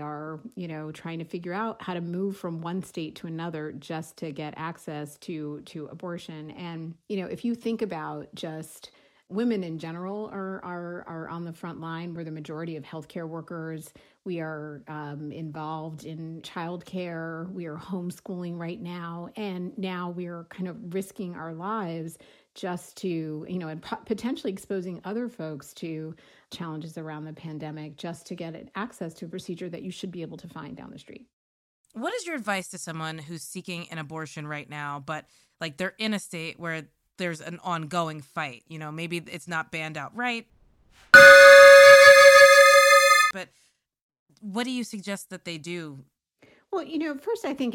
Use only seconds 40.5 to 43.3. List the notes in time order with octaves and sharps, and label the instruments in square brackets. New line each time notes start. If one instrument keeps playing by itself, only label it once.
[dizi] C#5 [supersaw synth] D#6 A6 C7 [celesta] F#6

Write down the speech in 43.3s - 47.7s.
but what do you suggest that they do Well, you know, first I think